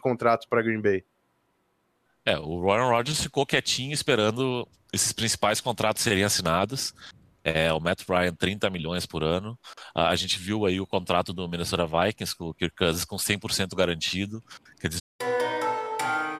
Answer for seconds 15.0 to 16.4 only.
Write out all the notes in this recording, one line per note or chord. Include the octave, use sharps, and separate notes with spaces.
B3
D#4
A4
D#3